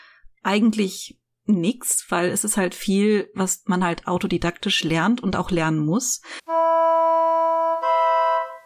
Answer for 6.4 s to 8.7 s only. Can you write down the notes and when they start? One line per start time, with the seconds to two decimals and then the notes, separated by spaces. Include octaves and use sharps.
6.48 E4
7.82 C5 E5 B5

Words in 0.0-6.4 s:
eigentlich nix, weil es ist halt viel, was man halt autodidaktisch lernt und auch lernen muss.